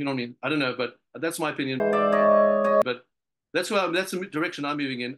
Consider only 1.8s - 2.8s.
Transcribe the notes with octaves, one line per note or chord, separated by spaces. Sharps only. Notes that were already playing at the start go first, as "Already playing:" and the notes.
Already playing: G#2 E3 G#3 C5
D5 E5
C#5 D#5
C#5 D#5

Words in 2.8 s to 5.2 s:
But that's where I'm, that's the direction I'm moving in.